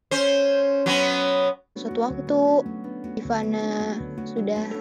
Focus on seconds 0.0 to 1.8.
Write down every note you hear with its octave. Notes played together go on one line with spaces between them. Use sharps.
C#4 C5
F#3 B3 C#4